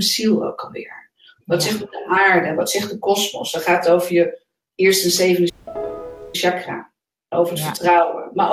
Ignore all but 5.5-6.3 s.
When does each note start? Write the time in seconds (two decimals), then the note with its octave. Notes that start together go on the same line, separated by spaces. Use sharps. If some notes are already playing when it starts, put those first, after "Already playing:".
5.67 E5
5.75 G#4
5.83 B4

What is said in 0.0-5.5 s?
ziel ook alweer? Wat zegt de aarde? Wat zegt de kosmos? Dan gaat het over je eerste en zevende